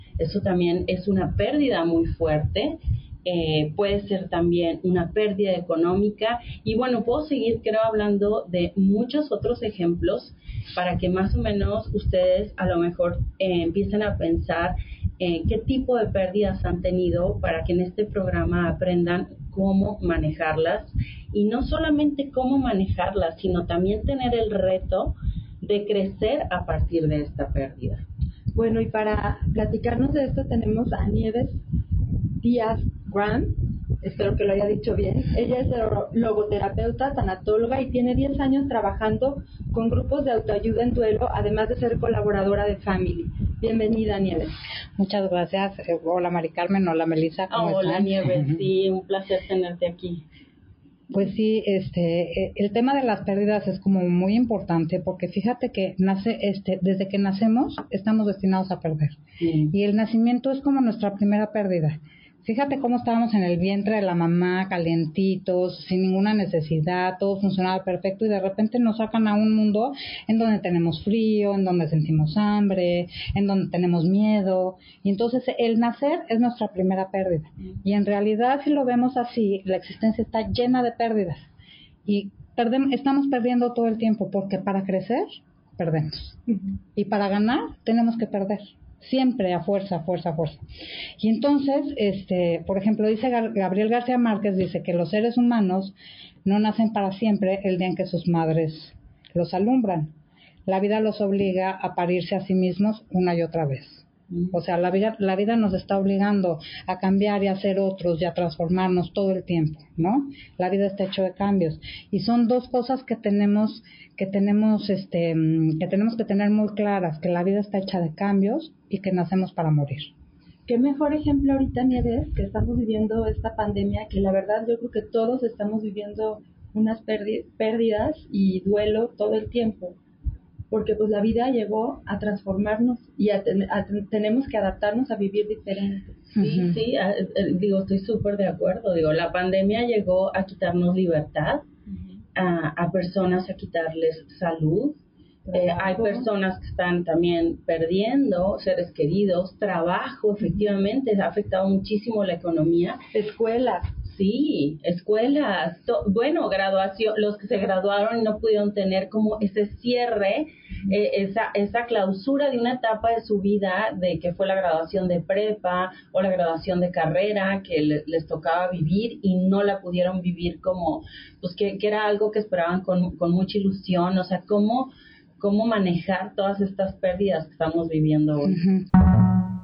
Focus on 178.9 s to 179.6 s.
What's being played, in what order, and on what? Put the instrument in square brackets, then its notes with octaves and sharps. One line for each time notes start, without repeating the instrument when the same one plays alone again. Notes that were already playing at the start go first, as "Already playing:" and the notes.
[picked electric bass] F#3
E2
F#3
A2
F#3